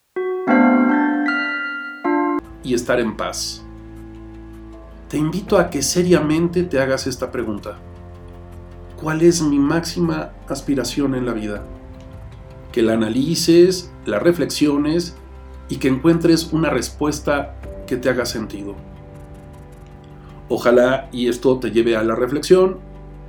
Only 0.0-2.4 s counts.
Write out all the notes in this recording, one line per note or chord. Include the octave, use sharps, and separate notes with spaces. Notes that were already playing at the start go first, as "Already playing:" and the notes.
F#4
A3 B3 C4 D4 C5 F5
D4 G6 A6
F6 B6
D4 F4 F5